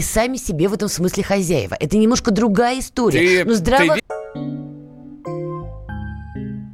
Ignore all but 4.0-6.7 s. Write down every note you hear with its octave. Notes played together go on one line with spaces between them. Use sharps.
A4 C#5 D#5 F#5 C#6 F6
D3 B3 C#4 D4
D#3 F4 C5 C6
G#1
D2 G#2 G#5 G6
C3 G#3